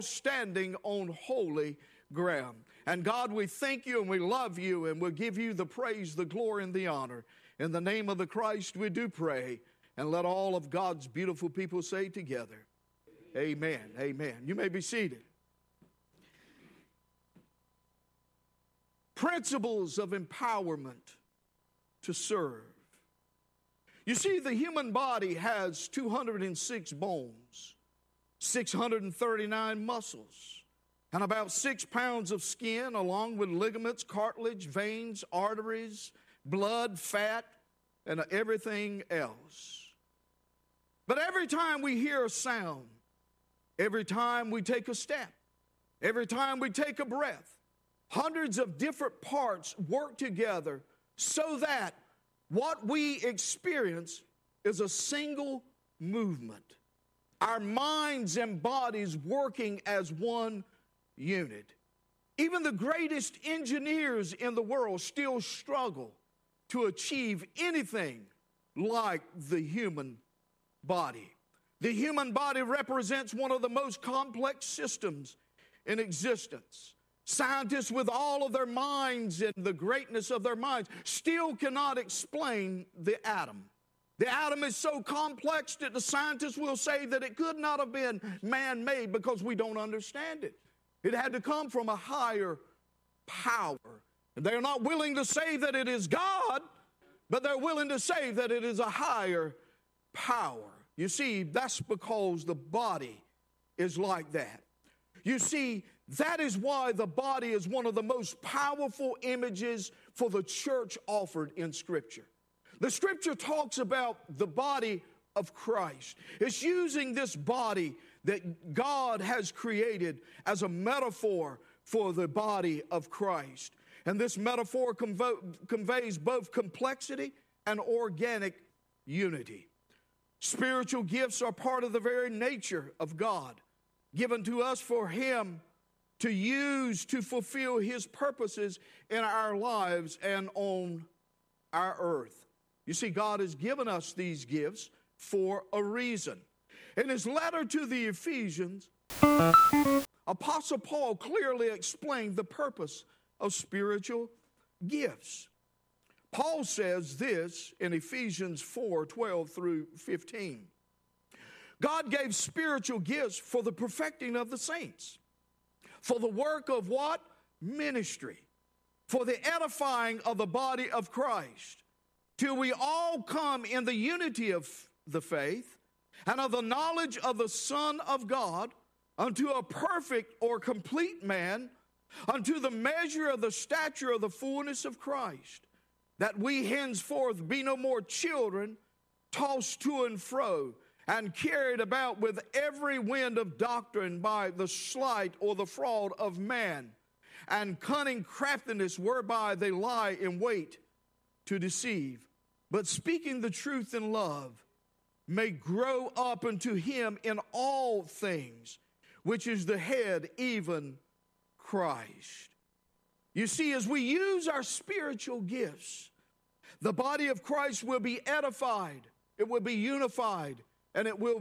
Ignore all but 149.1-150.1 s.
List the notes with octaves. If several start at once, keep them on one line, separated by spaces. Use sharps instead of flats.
D4
E3
E6
D4
C#4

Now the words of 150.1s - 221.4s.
Apostle Paul clearly explained the purpose of spiritual gifts. Paul says this in Ephesians 4 12 through 15. God gave spiritual gifts for the perfecting of the saints, for the work of what? Ministry, for the edifying of the body of Christ, till we all come in the unity of the faith and of the knowledge of the Son of God unto a perfect or complete man, unto the measure of the stature of the fullness of Christ, that we henceforth be no more children, tossed to and fro, and carried about with every wind of doctrine by the sleight or the fraud of man, and cunning craftiness whereby they lie in wait to deceive. But speaking the truth in love, may grow up unto him in all things, which is the head, even Christ. You see, as we use our spiritual gifts, the body of Christ will be edified, it will be unified, and it will